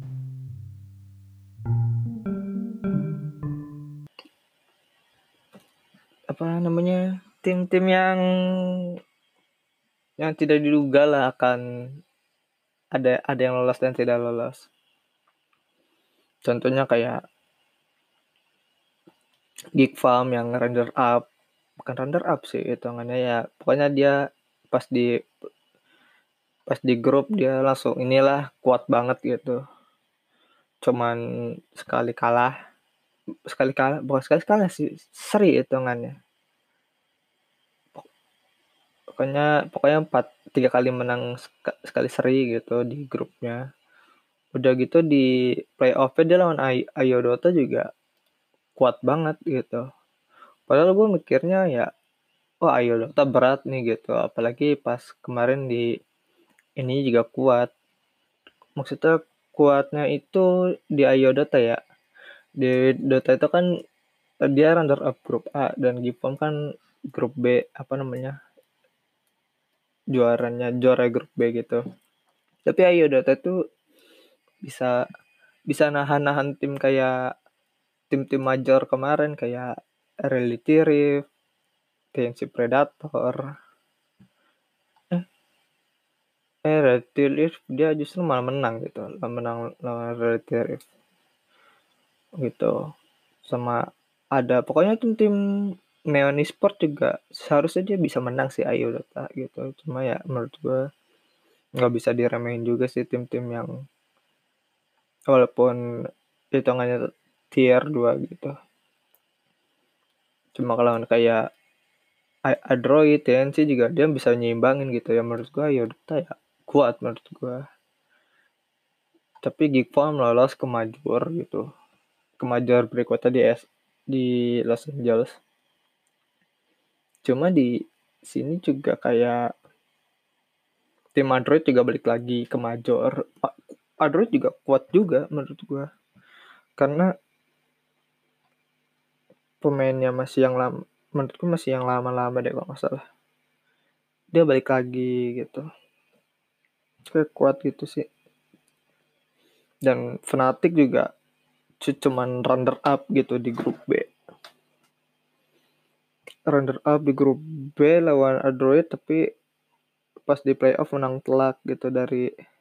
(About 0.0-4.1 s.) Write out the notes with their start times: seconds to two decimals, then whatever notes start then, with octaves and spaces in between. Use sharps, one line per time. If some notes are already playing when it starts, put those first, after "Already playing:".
Already playing: C3
0.48 G2
1.57 A2
1.66 A#2
2.06 A#3
2.15 A3
2.26 G3
2.55 A#3
2.70 A3
2.84 G3
2.93 D3
2.99 D#3
3.13 D3
3.43 D3